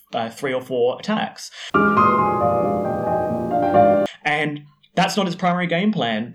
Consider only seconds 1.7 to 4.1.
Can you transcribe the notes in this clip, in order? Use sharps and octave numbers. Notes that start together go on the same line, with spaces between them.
G#3 D6 F6
A#2 C6 D#6
F3 G#5 C6
A#2 D5 F5
G#3 D5 F5
A#2 D#5 G5
G#5
F3 D#5 G5
A#2
D4 F5
G5
G#2 D5 F5